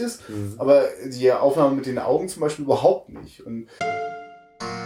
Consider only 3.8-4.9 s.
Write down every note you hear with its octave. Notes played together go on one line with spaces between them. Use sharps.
F5
A#2 F#3 F4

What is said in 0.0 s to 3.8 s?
ist. Mhm. Aber die Aufnahme mit den Augen zum Beispiel überhaupt nicht. Und